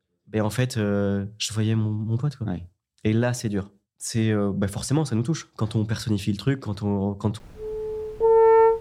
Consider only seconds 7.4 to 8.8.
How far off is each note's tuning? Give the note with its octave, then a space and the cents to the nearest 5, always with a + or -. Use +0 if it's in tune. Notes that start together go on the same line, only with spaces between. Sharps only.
A4 -30
A4 +40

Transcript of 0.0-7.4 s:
Et en fait, euh, je voyais mon, mon pote. Quoi. Ouais. Et là, c'est dur. c'est euh, bah, forcément ça nous touche quand on personnifie le truc, quand on quand